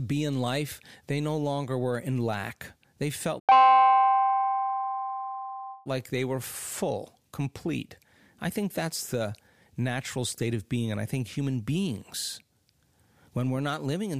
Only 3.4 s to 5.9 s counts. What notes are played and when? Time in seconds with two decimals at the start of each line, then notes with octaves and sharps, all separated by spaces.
3.49 G5 C6